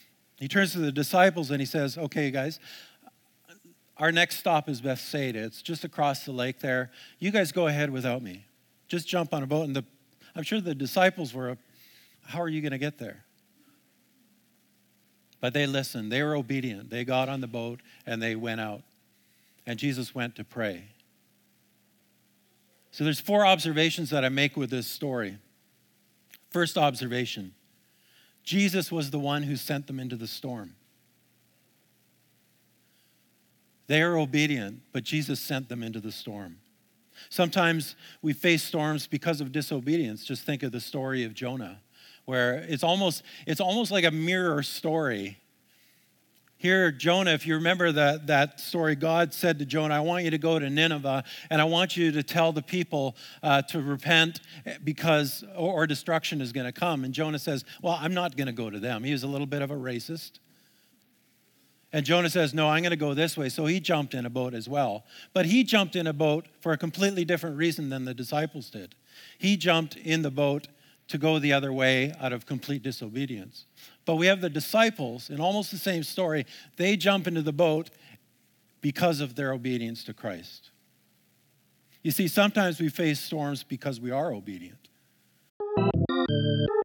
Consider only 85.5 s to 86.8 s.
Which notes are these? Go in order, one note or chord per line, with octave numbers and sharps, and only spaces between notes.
G#4
A#2 F3 G3 G4 E5 B5
F#2 C3 E3
C4 F4 D6 A#6
A2 D3 G6
G#4 A4